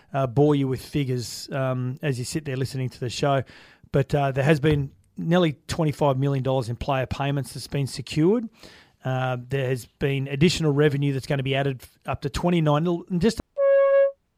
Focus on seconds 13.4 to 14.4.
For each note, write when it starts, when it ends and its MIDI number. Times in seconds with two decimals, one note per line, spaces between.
13.60 14.06 73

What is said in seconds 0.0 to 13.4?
uh, bore you with figures um, as you sit there listening to the show, but uh, there has been nearly $25 million in player payments that's been secured. Uh, there has been additional revenue that's going to be added up to 29, just